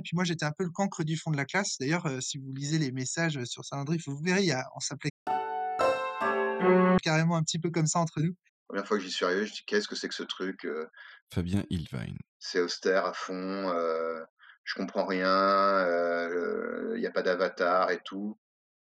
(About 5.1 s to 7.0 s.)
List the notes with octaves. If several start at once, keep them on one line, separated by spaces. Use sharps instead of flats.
A4 F#5
C5 E6
A3 G4 C#5
F#3